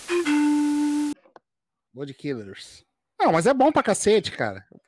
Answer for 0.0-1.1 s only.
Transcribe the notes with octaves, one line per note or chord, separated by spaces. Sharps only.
F4
D4